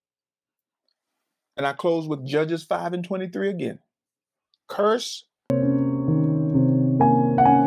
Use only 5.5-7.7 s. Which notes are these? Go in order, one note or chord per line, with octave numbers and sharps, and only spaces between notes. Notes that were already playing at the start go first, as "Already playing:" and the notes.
Already playing: C3 A#3 C5 C#5
C#4
D#3
C3
A#3 G#5
F#5
C#4 G#5